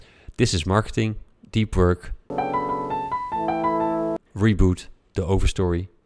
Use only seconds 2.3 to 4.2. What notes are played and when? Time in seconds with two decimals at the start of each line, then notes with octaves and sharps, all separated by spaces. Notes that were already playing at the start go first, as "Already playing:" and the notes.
Already playing: C#3 F#3 B3 D4 A4
2.38 G5
2.54 B5
2.69 B5
2.90 A5
3.12 B5
3.32 E3 A3 E4 A4 A5
3.48 G5
3.64 B5
3.80 A5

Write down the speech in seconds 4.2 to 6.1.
Reboot, The Overstory,